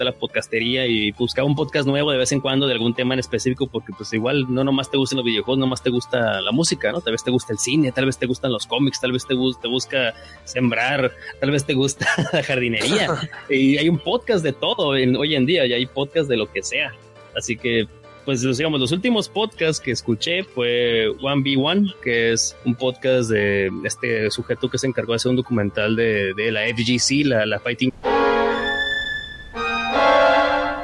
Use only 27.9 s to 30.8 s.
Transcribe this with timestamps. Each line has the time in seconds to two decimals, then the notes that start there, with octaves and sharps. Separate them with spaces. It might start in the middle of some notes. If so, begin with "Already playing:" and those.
28.04 A#3 C#4 G#4 A#4 B4
28.50 A6
29.53 A#3 G5 D#6
29.92 C#4 D4 C5 E5 F5